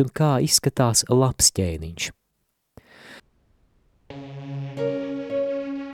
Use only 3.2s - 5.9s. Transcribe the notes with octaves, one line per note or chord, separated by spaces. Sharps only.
C#3
G3 C#4 A#4 C#5
C#5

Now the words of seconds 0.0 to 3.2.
un kā izskatās labs ķēniņš.